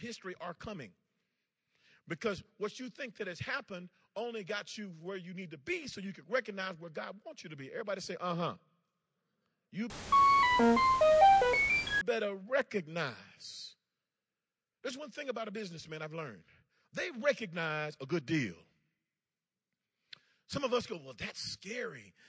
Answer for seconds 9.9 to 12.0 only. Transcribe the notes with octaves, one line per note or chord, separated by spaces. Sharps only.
C#6
B5
A#3
C6
D#5
G5
B4
C#7
D7
G#6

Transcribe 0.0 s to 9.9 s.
history are coming. Because what you think that has happened only got you where you need to be so you can recognize where God wants you to be. Everybody say, uh huh. You